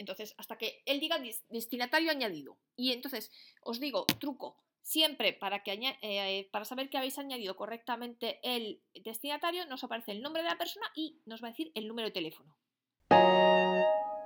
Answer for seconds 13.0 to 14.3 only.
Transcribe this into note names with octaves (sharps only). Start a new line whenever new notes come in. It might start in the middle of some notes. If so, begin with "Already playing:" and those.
F#3 D#5 G#5 A#5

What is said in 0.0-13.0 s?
Entonces, hasta que él diga destinatario añadido. Y entonces, os digo, truco. Siempre para, que eh, para saber que habéis añadido correctamente el destinatario, nos aparece el nombre de la persona y nos va a decir el número de teléfono.